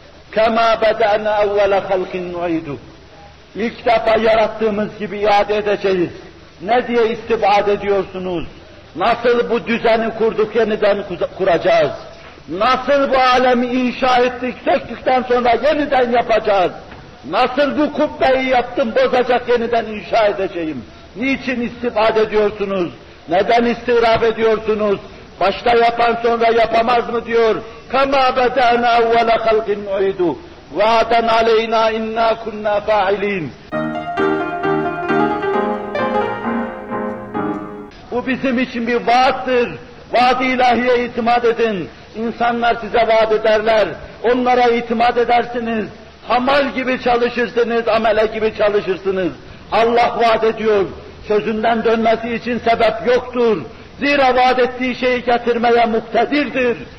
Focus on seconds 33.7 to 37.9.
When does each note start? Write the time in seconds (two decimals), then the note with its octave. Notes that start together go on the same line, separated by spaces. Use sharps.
33.72 D#2 D#3 A#3 D#5
33.95 F5
34.17 D#2 D#3 A#3 G4
34.40 F4
34.63 D#2 D#3 A#3 G4
34.85 F4
35.03 F4
35.09 D#2 D#3 A#3 G4
35.20 G#4
35.30 G#4
35.42 G4
35.53 A#1 A#2 G#3 C4 G#4
35.95 D5
35.98 A#1 A#2 G#3 C4 C5
36.14 G#4
36.21 A#4
36.44 A#1 A#2 G#3 C4
36.89 A#1 A#2 G#3 C4
37.34 G#2 D#3 G3 D4 G#4